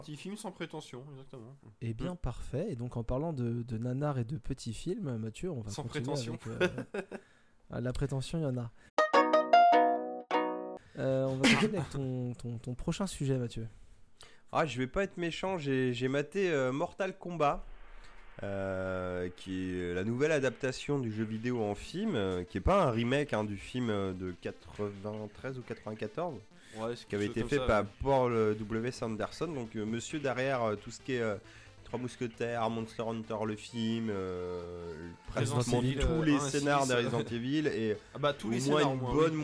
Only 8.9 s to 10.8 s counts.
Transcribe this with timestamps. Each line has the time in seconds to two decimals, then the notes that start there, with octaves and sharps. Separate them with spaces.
8.98 D#5
9.13 F#3 B3 D#4 C#5
9.33 D#5
9.53 F5
9.72 F#3 B3 D#4
10.31 F#3 B3 D#4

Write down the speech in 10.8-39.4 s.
Euh, on va continuer avec ton, ton, ton prochain sujet, Mathieu. Ah, je vais pas être méchant, j'ai maté euh, Mortal Kombat, euh, qui est la nouvelle adaptation du jeu vidéo en film, euh, qui est pas un remake hein, du film de 93 ou 94, Ouais, qui avait été fait ça, par Paul W. Sanderson, donc monsieur derrière tout ce qui est Trois Mousquetaires, Monster Hunter le film, euh, pratiquement Evil, tous euh, les 1 à scénars 6, des euh. Resident Evil et Ah bah tous au les moins scénars, une moins, bonne oui.